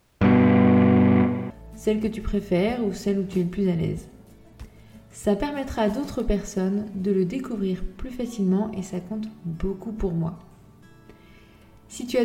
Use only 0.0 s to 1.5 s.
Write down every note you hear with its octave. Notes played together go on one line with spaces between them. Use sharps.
G2 B2